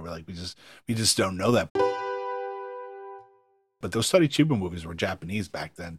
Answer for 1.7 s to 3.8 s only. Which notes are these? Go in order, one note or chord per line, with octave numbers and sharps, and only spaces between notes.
G4 B4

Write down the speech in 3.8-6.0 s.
But those Sonny Chiba movies were Japanese back then.